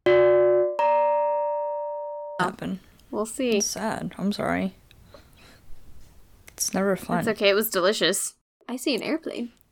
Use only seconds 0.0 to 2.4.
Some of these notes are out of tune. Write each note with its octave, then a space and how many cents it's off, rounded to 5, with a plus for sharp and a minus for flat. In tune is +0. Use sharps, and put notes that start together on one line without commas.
F#4 -40 D5 +0
D5 +0 A#5 +0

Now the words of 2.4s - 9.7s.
happen. We'll see. It's sad. I'm sorry. It's never fun. It's okay. It was delicious. I see an airplane.